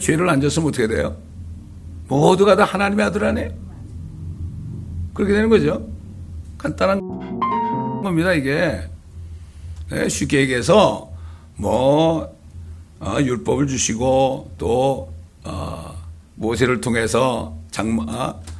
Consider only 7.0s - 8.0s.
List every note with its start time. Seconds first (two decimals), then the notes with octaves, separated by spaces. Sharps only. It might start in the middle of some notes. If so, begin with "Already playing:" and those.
Already playing: F#3
7.09 C2
7.30 A#2
7.42 C6
7.51 A3 A#5
7.73 C3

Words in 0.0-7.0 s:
죄를 안 졌으면 어떻게 돼요? 모두가 다 하나님의 아들 아니에요? 그렇게 되는 거죠. 간단한